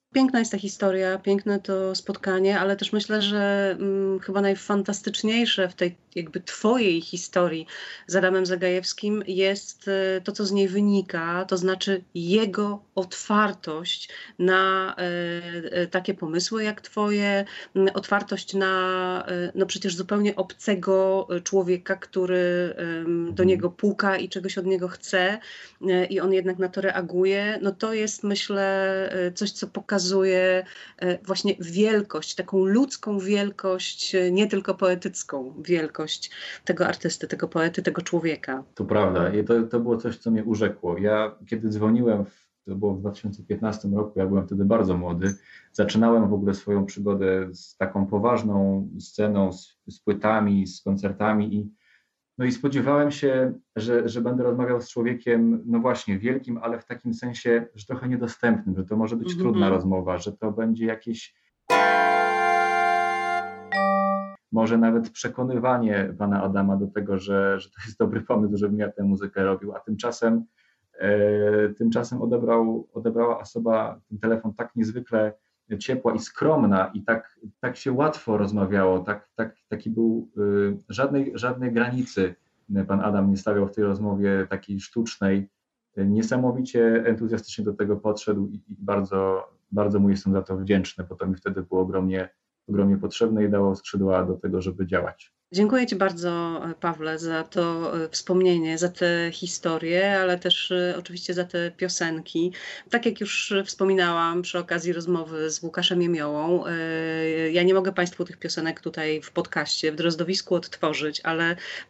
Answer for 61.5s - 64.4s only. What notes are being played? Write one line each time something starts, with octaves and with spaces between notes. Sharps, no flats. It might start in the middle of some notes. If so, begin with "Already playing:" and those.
G2 A3 F4 B4 F5 G5
G3 D5 D6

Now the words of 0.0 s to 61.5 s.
Piękna jest ta historia, piękne to spotkanie, ale też myślę, że mm, chyba najfantastyczniejsze w tej jakby twojej historii z Adamem Zagajewskim jest y, to, co z niej wynika, to znaczy jego otwartość na y, y, takie pomysły jak twoje, mm, otwartość na no przecież zupełnie obcego człowieka, który do mhm. niego puka i czegoś od niego chce i on jednak na to reaguje, no to jest myślę coś, co pokazuje pokazuje e, właśnie wielkość, taką ludzką wielkość, e, nie tylko poetycką wielkość tego artysty, tego poety, tego człowieka. To prawda. I to, to było coś, co mnie urzekło. Ja kiedy dzwoniłem w to było w 2015 roku, ja byłem wtedy bardzo młody. Zaczynałem w ogóle swoją przygodę z taką poważną sceną, z, z płytami, z koncertami i no i spodziewałem się, że, że będę rozmawiał z człowiekiem, no właśnie, wielkim, ale w takim sensie, że trochę niedostępnym, że to może być mm -hmm. trudna rozmowa, że to będzie jakieś